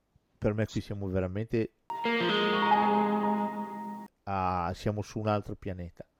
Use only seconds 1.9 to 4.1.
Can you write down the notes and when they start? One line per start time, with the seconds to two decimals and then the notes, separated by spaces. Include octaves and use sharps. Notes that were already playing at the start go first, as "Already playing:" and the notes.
Already playing: A#5
2.05 A#3
2.20 F3
2.29 G#3
2.53 C#6
2.62 A#5
2.71 G#5
2.80 A#5
3.23 A#5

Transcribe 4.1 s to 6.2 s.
a, siamo su un altro pianeta.